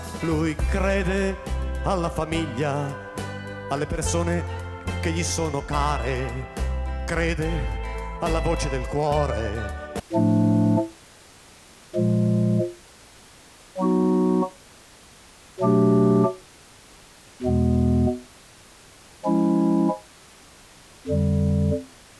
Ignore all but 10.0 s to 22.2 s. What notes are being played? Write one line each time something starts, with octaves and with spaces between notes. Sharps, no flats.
A2 F3 A3 D4
A#2 F3 G#3
F#3 B3 D#4 F#4
B2 F#3 A3 D4 G4
E2 B2 G#3 B3
F3 G#3 C#4 E4
F2 D3 G3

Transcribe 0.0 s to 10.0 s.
lui crede alla famiglia, alle persone che gli sono care, crede alla voce del cuore